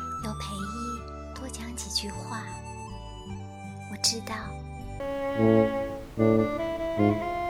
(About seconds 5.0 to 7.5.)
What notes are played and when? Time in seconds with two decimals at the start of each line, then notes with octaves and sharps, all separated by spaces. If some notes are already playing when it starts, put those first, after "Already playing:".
Already playing: C#4
5.38 A2
6.19 A2 D4
6.38 D4
6.58 E4
6.78 E4
6.98 G#2 F4
7.10 E4
7.21 F4